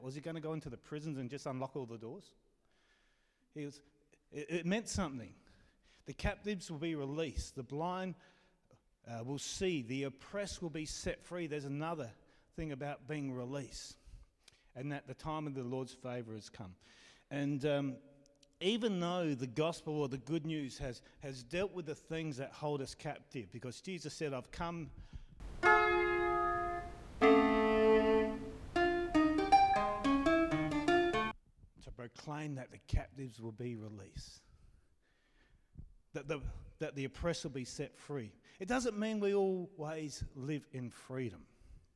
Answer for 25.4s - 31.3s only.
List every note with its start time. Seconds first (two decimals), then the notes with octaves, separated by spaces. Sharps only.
25.63 F4 G#4
27.22 A3 C4 C#4 A4
28.76 F4
29.14 D#4
29.38 G4
29.52 G5
29.76 G#3
30.04 C#4
30.26 E4
30.51 D#3
30.71 D4
30.88 F4
31.13 A3